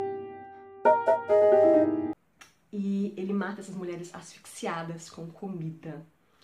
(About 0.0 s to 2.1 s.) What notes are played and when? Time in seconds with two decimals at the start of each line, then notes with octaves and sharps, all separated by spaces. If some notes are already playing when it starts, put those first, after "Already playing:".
Already playing: G4
0.85 A#4 D#5
1.07 A#4 E5
1.29 G#4 D#5
1.41 G#4
1.52 G4
1.63 E4
1.74 D#4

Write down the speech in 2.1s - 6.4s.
e ele mata essas mulheres asfixiadas com comida.